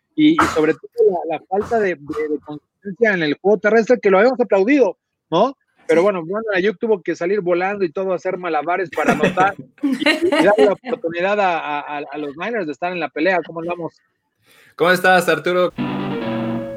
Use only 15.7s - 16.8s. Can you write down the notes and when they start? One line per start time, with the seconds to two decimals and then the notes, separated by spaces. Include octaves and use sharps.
15.78 C#3 G3 B3 D4
15.89 F#4
16.00 G4
16.11 A#4
16.21 B2 F#3 A#3 E4 C#5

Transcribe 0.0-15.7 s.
y, sobre todo la, falta de, en el juego terrestre, que lo habíamos aplaudido, ¿no? Pero bueno, bueno, Ayuk tuvo que salir volando y todo, hacer malabares para anotar y, darle la oportunidad a, los Niners de estar en la pelea. ¿Cómo andamos? ¿Cómo estás, Arturo?